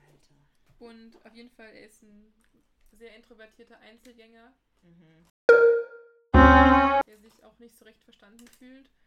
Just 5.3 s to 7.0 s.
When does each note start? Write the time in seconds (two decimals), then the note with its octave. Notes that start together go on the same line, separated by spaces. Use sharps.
5.49 A#4
6.34 D2 C4 C#4
6.71 C#4